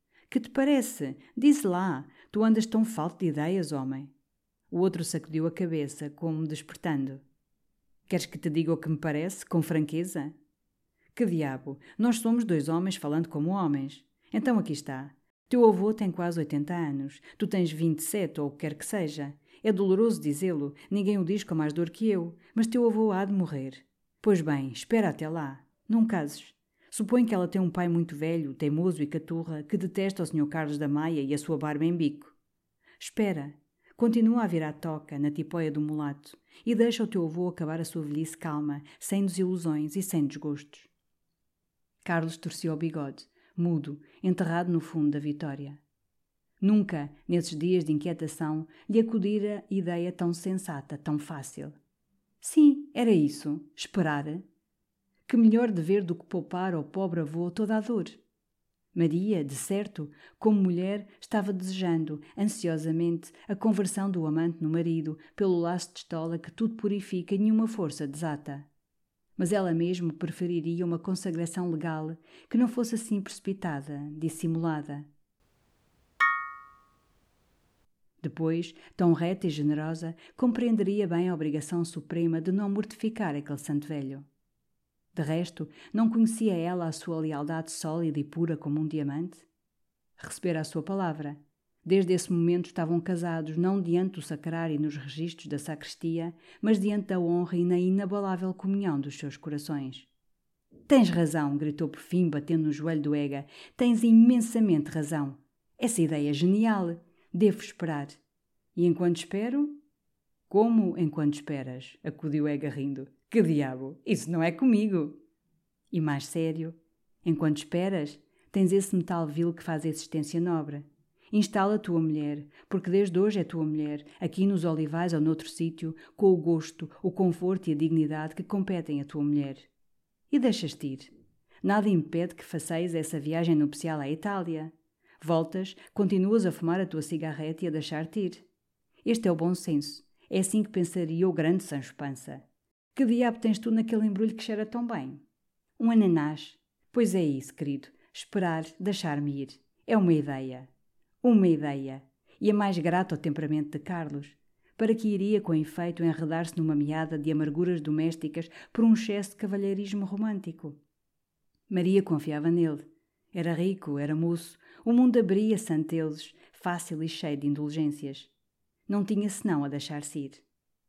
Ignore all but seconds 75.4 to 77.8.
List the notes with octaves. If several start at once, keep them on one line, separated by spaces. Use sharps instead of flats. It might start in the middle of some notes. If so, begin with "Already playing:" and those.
C#6 D#6 F6 A6 A#6 C#7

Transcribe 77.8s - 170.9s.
Depois, tão reta e generosa, compreenderia bem a obrigação suprema de não mortificar aquele santo velho. De resto, não conhecia ela a sua lealdade sólida e pura como um diamante? Recebera a sua palavra. Desde esse momento estavam casados, não diante do sacrário e nos registros da sacristia, mas diante da honra e na inabalável comunhão dos seus corações. Tens razão, gritou por fim, batendo no joelho do Ega. Tens imensamente razão. Essa ideia é genial. Devo esperar. E enquanto espero? Como enquanto esperas? acudiu Ega rindo. Que diabo! Isso não é comigo! E mais sério, enquanto esperas, Tens esse metal vil que faz a existência nobre. Instala a tua mulher, porque desde hoje é tua mulher, aqui nos olivais ou noutro sítio, com o gosto, o conforto e a dignidade que competem à tua mulher. E deixas-te ir. Nada impede que façais essa viagem nupcial à Itália. Voltas, continuas a fumar a tua cigarrete e a deixar-te ir. Este é o bom senso. É assim que pensaria o grande Sancho Pança. Que diabo tens tu naquele embrulho que cheira tão bem? Um ananás. Pois é isso, querido. Esperar, deixar-me ir. É uma ideia. Uma ideia. E a mais grata ao temperamento de Carlos. Para que iria, com efeito, enredar-se numa meada de amarguras domésticas por um excesso de cavalheirismo romântico? Maria confiava nele. Era rico, era moço, o mundo abria-se ante eles, fácil e cheio de indulgências. Não tinha senão a deixar-se ir.